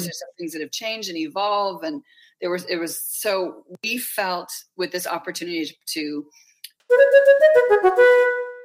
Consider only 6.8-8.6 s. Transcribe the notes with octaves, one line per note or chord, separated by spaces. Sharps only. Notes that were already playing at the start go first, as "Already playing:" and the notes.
B4
C#5
C#5
C#5
D#5
B4
G#4
F#4
B4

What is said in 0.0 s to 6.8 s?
there's some things that have changed and evolve. And there was, it was so we felt with this opportunity to